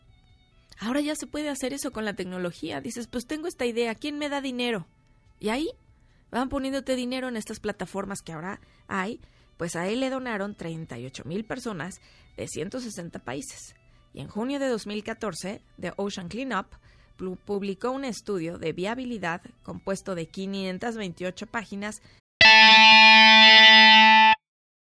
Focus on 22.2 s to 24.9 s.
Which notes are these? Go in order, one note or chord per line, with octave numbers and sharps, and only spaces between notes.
E5 A5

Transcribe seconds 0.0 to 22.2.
Ahora ya se puede hacer eso con la tecnología. Dices, pues tengo esta idea, ¿quién me da dinero? Y ahí van poniéndote dinero en estas plataformas que ahora hay. Pues a él le donaron 38 mil personas de 160 países. Y en junio de 2014, The Ocean Cleanup publicó un estudio de viabilidad compuesto de 528 páginas